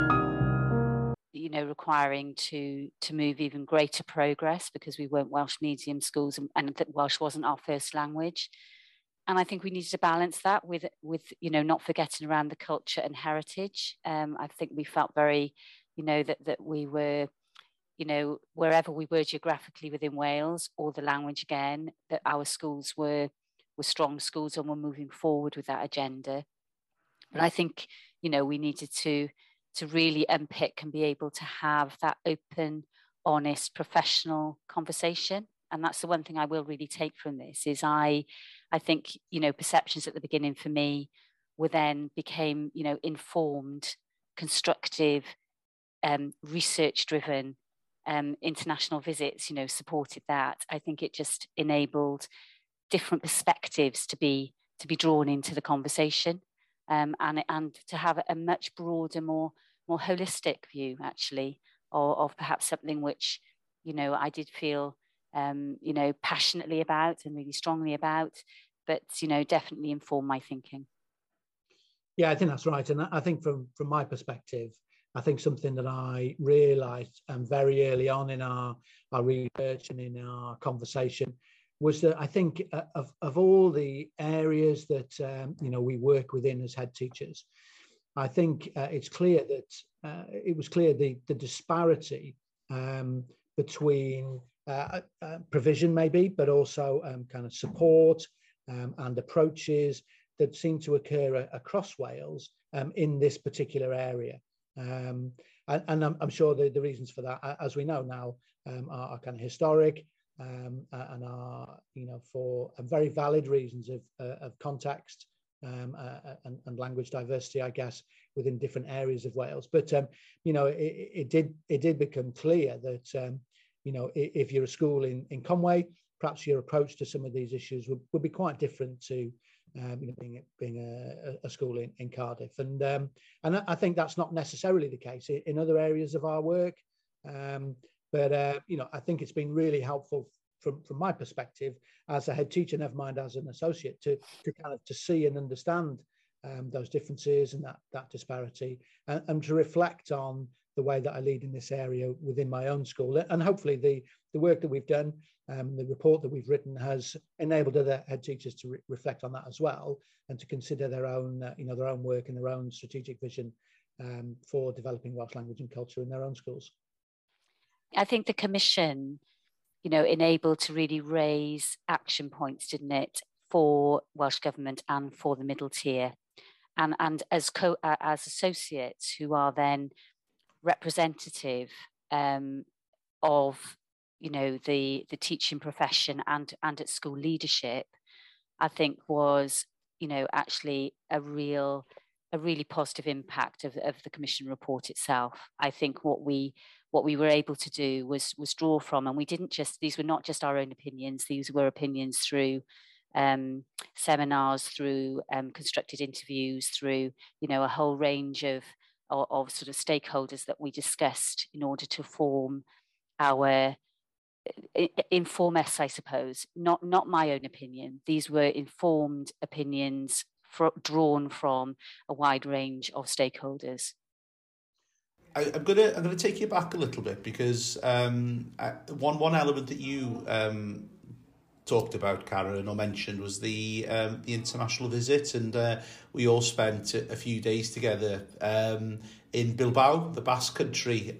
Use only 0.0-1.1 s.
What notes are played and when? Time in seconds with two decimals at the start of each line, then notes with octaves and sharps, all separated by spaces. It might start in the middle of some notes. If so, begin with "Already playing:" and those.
Already playing: C2 D#3 A#3 F6 G#6
0.10 C3 D#6
0.41 C2
0.71 A#3